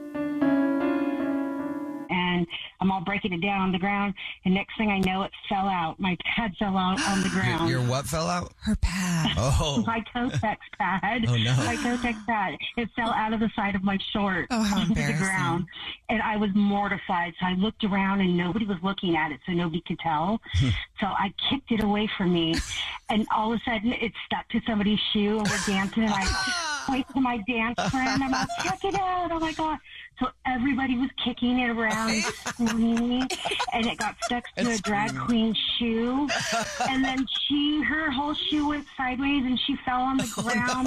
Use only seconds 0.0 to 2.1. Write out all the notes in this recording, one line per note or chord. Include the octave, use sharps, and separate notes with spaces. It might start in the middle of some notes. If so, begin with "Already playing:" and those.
Already playing: D4 F4
D4
C#4 E4
D4 F4
C#4 E4
D4